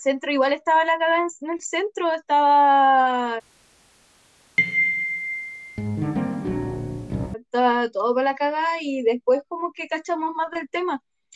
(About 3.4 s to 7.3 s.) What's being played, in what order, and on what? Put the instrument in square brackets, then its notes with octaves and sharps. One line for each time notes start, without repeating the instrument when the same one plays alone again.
[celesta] C7
[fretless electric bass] G#2
D3 D#3
G3 A#3 C4
D1 A#1 F#3 D4
D#1 C2 F#2